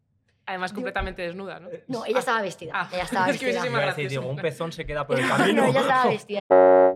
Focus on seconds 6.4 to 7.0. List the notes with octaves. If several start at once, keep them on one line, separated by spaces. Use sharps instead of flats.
F#2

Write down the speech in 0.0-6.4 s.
Además, Digo- completamente desnuda, ¿no? No, ella estaba vestida. Ah, ella estaba es que vestida. Iba a más decir, digo, un pezón se queda por el no, camino. ella estaba vestida,